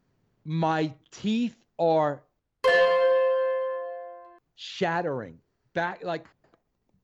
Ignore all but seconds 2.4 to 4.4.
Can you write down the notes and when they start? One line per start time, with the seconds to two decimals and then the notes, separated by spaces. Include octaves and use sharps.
2.64 F4 C5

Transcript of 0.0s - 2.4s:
my teeth are